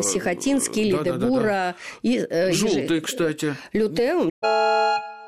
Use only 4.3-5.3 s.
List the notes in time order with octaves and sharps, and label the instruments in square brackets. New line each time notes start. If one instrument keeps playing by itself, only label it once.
[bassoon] A3 [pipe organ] G#5 F6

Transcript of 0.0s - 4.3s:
Сихотинский, да, да, да, да. Ежи- Желтые, кстати. Лютеум?